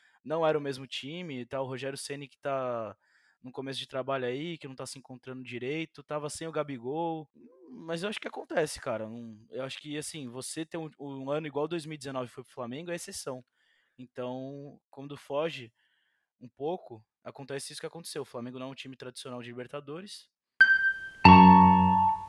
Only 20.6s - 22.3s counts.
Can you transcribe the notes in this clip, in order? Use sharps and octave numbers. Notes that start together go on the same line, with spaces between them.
G6
F#2 A5 A#5 C#6